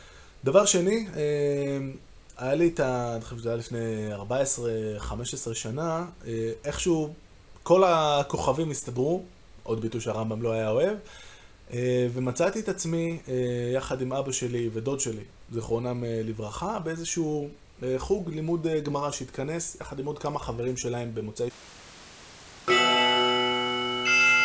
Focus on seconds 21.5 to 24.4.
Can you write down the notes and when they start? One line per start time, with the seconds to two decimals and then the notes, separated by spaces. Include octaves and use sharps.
22.68 B2 E5 A5 E6 C#7 F#7
24.05 F6 C7 E7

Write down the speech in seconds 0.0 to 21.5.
דבר שני, אה, היה לי את ה... אני חושב שזה היה לפני 14-15 שנה, אה, איכשהו כל הכוכבים הסתדרו, עוד ביטוי שהרמב"ם לא היה אוהב, אה, ומצאתי את עצמי אה, יחד עם אבא שלי ודוד שלי, זיכרונם לברכה, באיזשהו חוג לימוד גמרא שהתכנס יחד עם עוד כמה חברים שלהם במוצאי